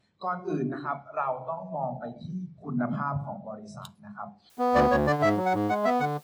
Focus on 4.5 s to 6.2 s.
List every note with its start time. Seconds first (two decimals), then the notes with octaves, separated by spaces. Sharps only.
4.59 B3
4.75 D2 D5
4.90 D2 C#5
5.07 D3 D5
5.22 G#2 E5
5.37 F#3
5.46 F#5
5.54 G#2
5.69 G#3 F#5
5.85 B3 E5
6.00 D3 F#5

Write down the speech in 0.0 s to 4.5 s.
ก่อนอื่นนะครับเราต้องมองไปที่คุณภาพของบริษัทนะครับ